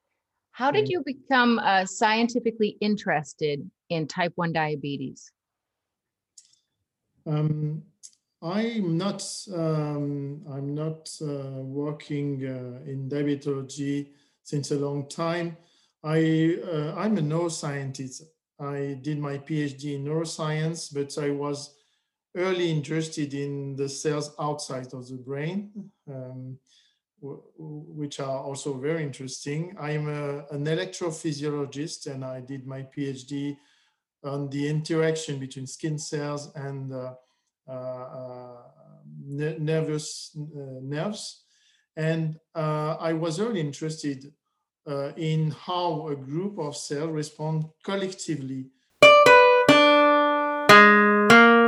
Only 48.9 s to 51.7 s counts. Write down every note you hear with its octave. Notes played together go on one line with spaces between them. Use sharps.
D5
B4
D4
G#3
A#3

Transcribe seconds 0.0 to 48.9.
How did you become uh, scientifically interested in type 1 diabetes? Um, I'm not. Um, I'm not uh, working uh, in diabetology since a long time. I uh, I'm a neuroscientist. I did my PhD in neuroscience, but I was early interested in the cells outside of the brain. Um, which are also very interesting. I'm a, an electrophysiologist and I did my PhD on the interaction between skin cells and uh, uh, uh nervous uh, nerves. And uh, I was really interested in how a group of cells respond collectively